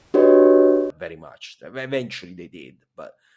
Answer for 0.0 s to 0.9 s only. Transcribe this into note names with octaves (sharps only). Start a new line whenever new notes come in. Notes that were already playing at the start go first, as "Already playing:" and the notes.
D4 F#4 G4 B4 C#5 D#5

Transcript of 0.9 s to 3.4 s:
very much. Eventually, they did, but